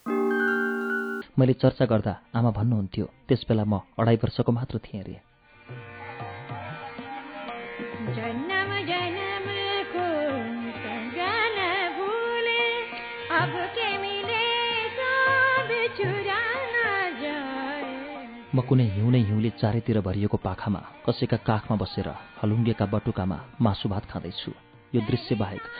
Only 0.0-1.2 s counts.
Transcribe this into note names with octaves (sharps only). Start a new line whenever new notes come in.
A#3 D4 G4
G6
F#6
F6
F6
F#6